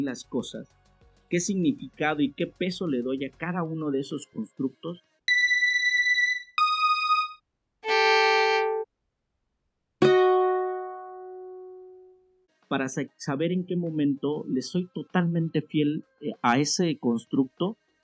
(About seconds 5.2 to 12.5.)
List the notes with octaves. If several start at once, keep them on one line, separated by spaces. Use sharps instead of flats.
B6
D#6
G4 A4
F#4 D#5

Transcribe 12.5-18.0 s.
para saber en qué momento le soy totalmente fiel eh, a ese constructo,